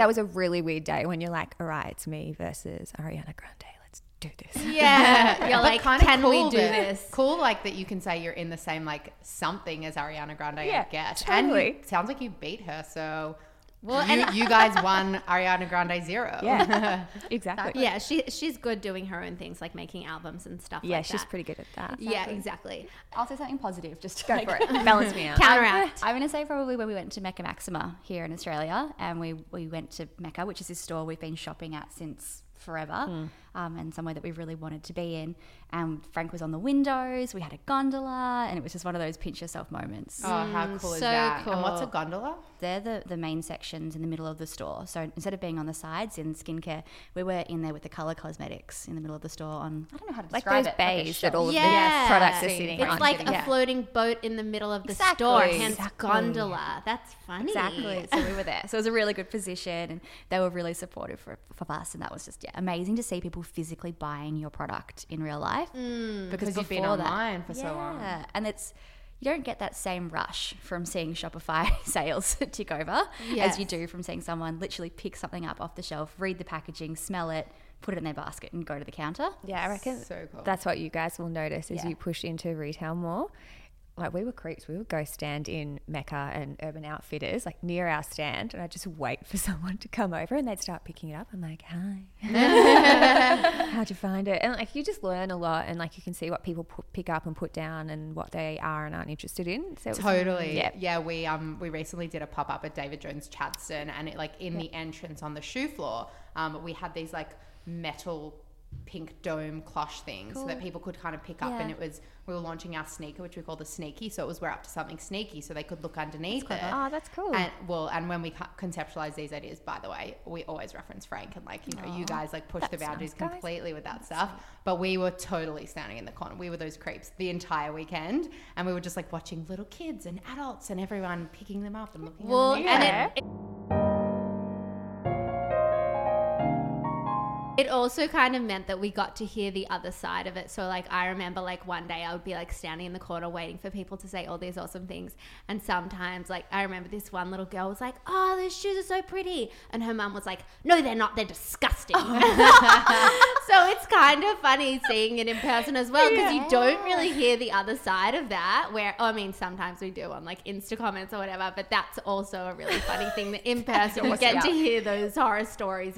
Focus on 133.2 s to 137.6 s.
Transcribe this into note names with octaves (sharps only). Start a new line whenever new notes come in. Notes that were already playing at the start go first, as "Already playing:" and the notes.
Already playing: G#1 G2 F3
G1 G2 G3 A#3 D#5 G5
A#1 A#2 F3 C#5 F5
C#5 F5
F5
C5 D#5
C#5 F5
G#5
D#5 G5
C2 C3 D#3 A#3 C#4 F5 G#5
A#5 C#6
G#5 C6